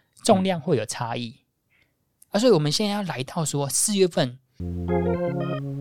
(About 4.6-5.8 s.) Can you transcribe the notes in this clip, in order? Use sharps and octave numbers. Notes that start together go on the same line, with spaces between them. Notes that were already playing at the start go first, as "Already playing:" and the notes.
Already playing: F2
F3 G#4
A#4
C5
C#3
D#5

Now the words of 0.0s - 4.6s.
重量会有差异，嗯、啊，所以我们现在要来到说四月份，